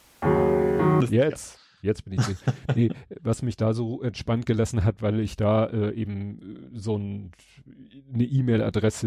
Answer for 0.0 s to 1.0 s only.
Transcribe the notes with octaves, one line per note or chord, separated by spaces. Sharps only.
D#2 C#3 F#3
D#3 F#3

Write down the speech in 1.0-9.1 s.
ist Jetzt. Jetzt bin ich nee, was mich da so entspannt gelassen hat, weil ich da äh, eben äh, so ein, eine E-Mail-Adresse